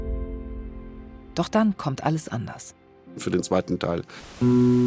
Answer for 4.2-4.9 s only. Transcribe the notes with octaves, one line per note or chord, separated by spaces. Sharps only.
B2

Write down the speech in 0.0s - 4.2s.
Doch dann kommt alles anders. Für den zweiten Teil